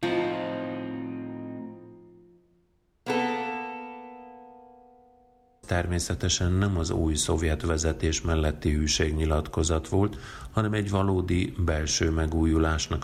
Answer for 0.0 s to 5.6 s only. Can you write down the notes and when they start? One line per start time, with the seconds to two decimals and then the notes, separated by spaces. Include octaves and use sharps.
0.03 A2 F3 C4 D#4
3.06 A#3 B3 A4